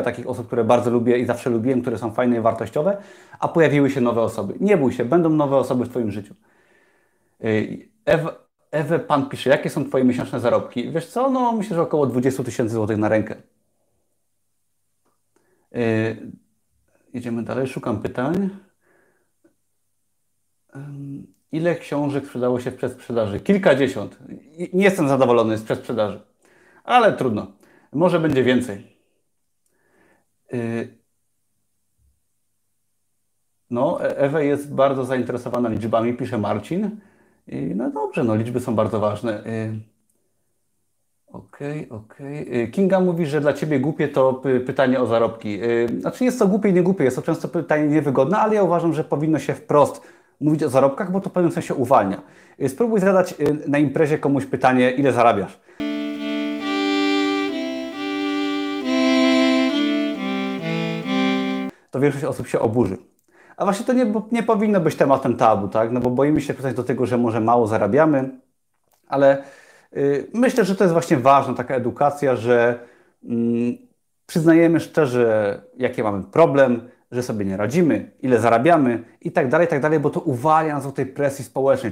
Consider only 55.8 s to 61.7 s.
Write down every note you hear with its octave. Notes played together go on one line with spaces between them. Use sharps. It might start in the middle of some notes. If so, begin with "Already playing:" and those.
Already playing: A3 D4
A3 D4
D4 G4
C4 E4
D4 G4
C4 E4
A3 D4
G3 C4
E3 A3
G3 C4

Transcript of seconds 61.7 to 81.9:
To większość osób się oburzy. A właśnie to nie, nie powinno być tematem tabu, tak? No bo boimy się pytać do tego, że może mało zarabiamy, ale myślę, że to jest właśnie ważna taka edukacja, że Mm, przyznajemy szczerze, jaki mamy problem, że sobie nie radzimy, ile zarabiamy i tak dalej, i tak dalej, bo to uwalnia nas od tej presji społecznej,